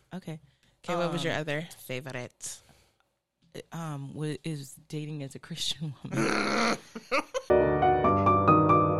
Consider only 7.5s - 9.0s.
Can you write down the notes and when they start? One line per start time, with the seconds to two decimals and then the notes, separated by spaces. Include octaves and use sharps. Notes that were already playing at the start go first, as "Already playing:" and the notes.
Already playing: D2 D3 F#4 A#4 D5 D#5
7.61 D3
7.82 F#5
8.04 G2 D6
8.26 D6
8.48 D#3 D#6
8.69 D6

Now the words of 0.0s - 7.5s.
Okay. Okay, what was your other favorite? Um, what is dating as a Christian woman?